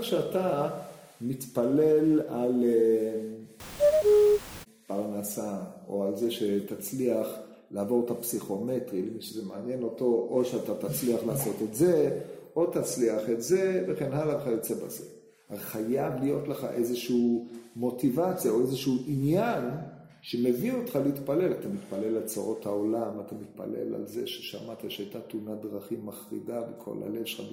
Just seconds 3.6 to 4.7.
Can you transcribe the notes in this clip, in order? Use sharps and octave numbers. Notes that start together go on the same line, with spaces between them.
D5
D#5
G#4